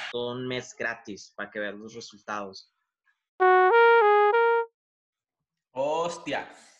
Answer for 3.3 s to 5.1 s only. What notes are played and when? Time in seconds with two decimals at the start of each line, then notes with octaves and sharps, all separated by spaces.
3.40 F#4
3.71 A#4
4.02 G#4
4.33 A#4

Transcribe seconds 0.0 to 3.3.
todo un mes gratis para que veas los resultados.